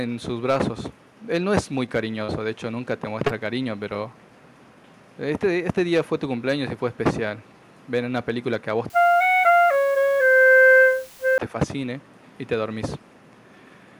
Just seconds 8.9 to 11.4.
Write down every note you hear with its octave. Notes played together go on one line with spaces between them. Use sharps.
F5
F#5
F5
C#5
C#5
C5
C5